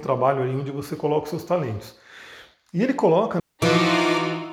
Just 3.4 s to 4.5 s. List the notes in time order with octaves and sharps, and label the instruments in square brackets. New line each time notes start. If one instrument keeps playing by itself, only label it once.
[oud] E3 [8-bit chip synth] F3 D6 [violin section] D#4 F4 F#4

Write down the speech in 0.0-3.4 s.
trabalho ali onde você coloca os seus talentos. E ele coloca,